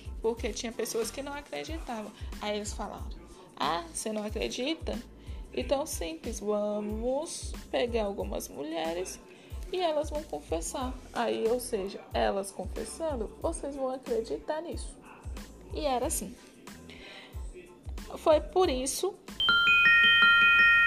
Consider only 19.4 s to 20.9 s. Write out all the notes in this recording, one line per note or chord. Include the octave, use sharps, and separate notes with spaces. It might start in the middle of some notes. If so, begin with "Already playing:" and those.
Already playing: G7
F6
D#7
A#6
G7
F6
D#7
A#6